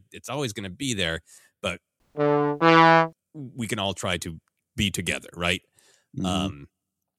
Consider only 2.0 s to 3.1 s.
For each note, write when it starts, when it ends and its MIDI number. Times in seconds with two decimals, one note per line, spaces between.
2.18 2.50 50
2.61 2.99 52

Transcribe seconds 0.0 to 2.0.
It's always going to be there, but